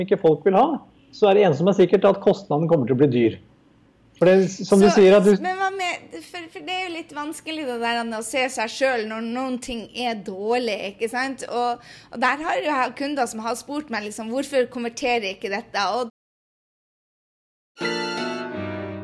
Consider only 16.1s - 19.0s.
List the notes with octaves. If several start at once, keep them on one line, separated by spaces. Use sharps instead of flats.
F3 A#3 D4 A4 A5 F6 F#6 B6
B2 E5 F#5
G2 G3 D#4